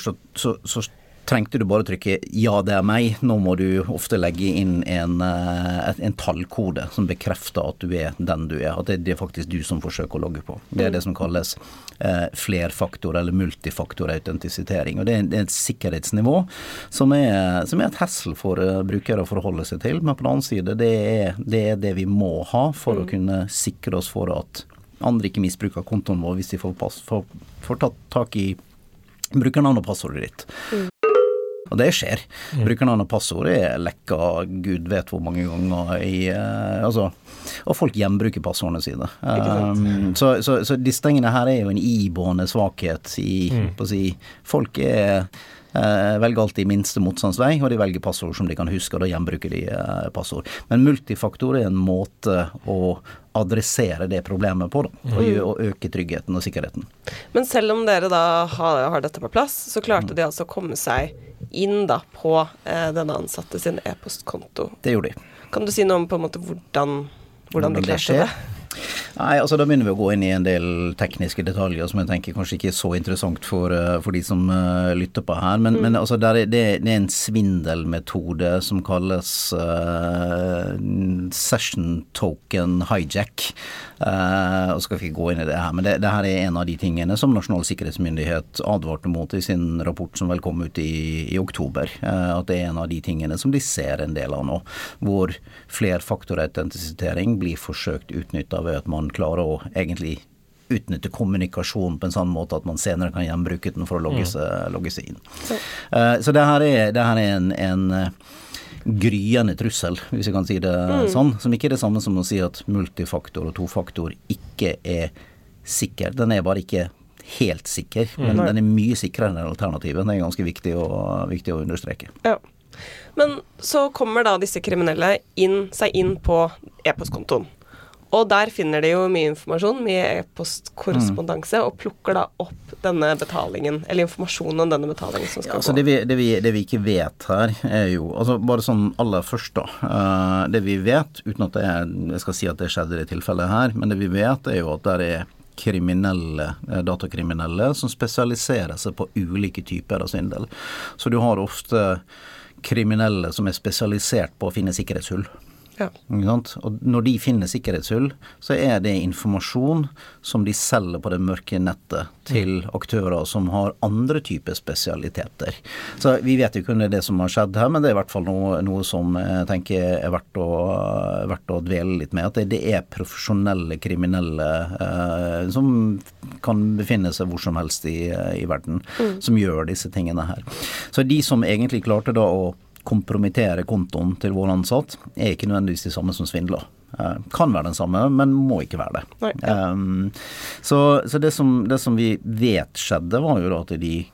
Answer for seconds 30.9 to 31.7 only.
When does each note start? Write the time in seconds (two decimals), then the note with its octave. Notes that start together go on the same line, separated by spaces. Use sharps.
31.03 A4
31.09 G#4
31.15 B4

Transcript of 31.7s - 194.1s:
Og det skjer. Mm. Brukernavn og passord er lekka gud vet hvor mange ganger i uh, Altså Og folk gjenbruker passordene sine. Um, så, så, så disse tingene her er jo en iboende svakhet i mm. på å si Folk er velger alltid minste motstandsvei, og de velger passord som de kan huske, og da gjenbruker de uh, passord. Men multifaktor er en måte å adressere det problemet på, da, og, mm. og, øke tryggheten og sikkerheten. Men selv om dere da har, har dette på plass, så klarte mm. de altså å komme seg inn da på eh, denne ansatte sin e-postkonto. Det gjorde de. Kan du si noe om på en måte hvordan, hvordan, hvordan de klarte det? det? Nei, altså Da begynner vi å gå inn i en del tekniske detaljer som jeg tenker kanskje ikke er så interessant for, eh, for de som uh, lytter på her. Men, mm. men altså, det, er, det, er en svindelmetode som kalles uh, session token hijack. Uh, og skal ikke gå inn i det her, men det, det, her er en av de tingene som Nasjonal sikkerhetsmyndighet advarte mot i sin rapport som vel kom ut i, i oktober. at det er en av de tingene som de ser en del av nå, hvor flerfaktorautentisitering blir forsøkt utnytta ved at man klarer å egentlig utnytte kommunikasjon på en sånn måte at man senere kan gjenbruke den for å logge mm. seg, mm. logge seg inn. Så, uh, så det her er, det her er en, en uh, gryende trussel, hvis jeg kan si det mm. sånn. Som ikke er det samme som å si at multifaktor og tofaktor ikke er sikker. Den er bare ikke helt sikker, mm. men den er mye sikrere enn alternativet. Det er ganske viktig å, viktig å understreke. Ja. Men så kommer da disse kriminelle inn, seg inn på e-postkontoen. Og der finner de jo mye informasjon, mye e-postkorrespondanse, Mm. og plukker da opp denne betalingen, eller informasjonen om denne betalingen som Ja, skal altså gå. det, vi, det, vi, det vi ikke vet her, er jo altså Bare sånn aller først, da. Uh, det vi vet, uten at jeg, jeg skal si at det skjedde i det tilfellet her, men det vi vet, er jo at det er kriminelle, eh, datakriminelle som spesialiserer seg på ulike typer av svindel. Så du har ofte kriminelle som er spesialisert på å finne sikkerhetshull. Ja. Og når de finner sikkerhetshull, så er det informasjon som de selger på det mørke nettet til aktører som har andre typer spesialiteter. Så vi vet jo ikke om det er det som har skjedd her, men det er i hvert fall noe, noe som jeg tenker er verdt å, verdt å dvele litt med. At det, det er profesjonelle kriminelle eh, som kan befinne seg hvor som helst i, i verden, som gjør disse tingene her. Så de som egentlig klarte da å kompromittere kontoen til vår ansatt, er ikke nødvendigvis de samme som svindler. Eh, kan være den samme, men må ikke være det. Nei, ja. Um, så så det, som, det som vi vet skjedde, var jo at de